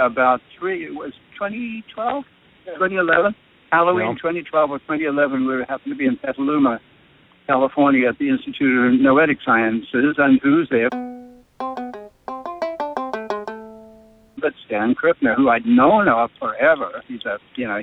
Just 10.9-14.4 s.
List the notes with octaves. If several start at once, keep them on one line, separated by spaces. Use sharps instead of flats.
B3
C4
B3
G#3
C4
F4
E4
D4
C4
A3
G#3
A3